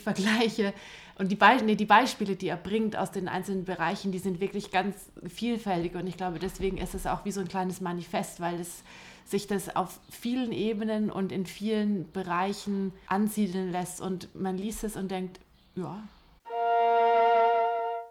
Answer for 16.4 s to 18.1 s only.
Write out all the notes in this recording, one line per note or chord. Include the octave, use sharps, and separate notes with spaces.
A#4 F5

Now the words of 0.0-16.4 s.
Vergleiche und die, Be nee, die Beispiele, die er bringt aus den einzelnen Bereichen, die sind wirklich ganz vielfältig. Und ich glaube, deswegen ist es auch wie so ein kleines Manifest, weil es sich das auf vielen Ebenen und in vielen Bereichen ansiedeln lässt. Und man liest es und denkt, ja,